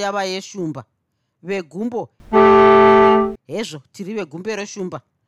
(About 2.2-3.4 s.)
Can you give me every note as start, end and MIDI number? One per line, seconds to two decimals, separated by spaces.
2.33 3.31 57
2.33 3.31 67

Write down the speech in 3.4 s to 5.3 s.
hezvo tiri vegumbe reshumba.